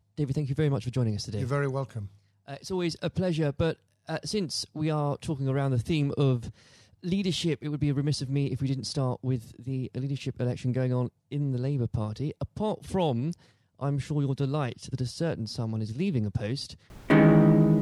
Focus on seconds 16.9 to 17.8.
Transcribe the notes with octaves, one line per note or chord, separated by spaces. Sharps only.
D#3 E3 G#3 C#4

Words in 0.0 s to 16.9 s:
David, thank you very much for joining us today. You're very welcome. Uh, it's always a pleasure, but uh, since we are talking around the theme of leadership, it would be remiss of me if we didn't start with the leadership election going on in the Labour Party. Apart from, I'm sure, your delight that a certain someone is leaving a post,